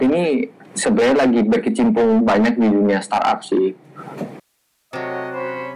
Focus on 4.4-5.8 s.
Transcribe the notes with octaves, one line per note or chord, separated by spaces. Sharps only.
C3 F#3 A3 F#4 C#5 D#5
C#4 C5 B5 C#6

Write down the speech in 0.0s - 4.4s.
ini sebenarnya lagi berkecimpung banyak di dunia startup sih